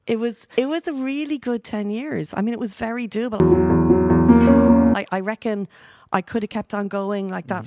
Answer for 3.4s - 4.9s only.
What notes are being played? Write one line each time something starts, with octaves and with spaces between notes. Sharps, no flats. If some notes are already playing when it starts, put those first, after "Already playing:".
Already playing: E2 F#3
F#3
E2
F#3
E2
A#3
C#4
A#3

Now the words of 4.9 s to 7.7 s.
I, I reckon I could have kept on going like that mm.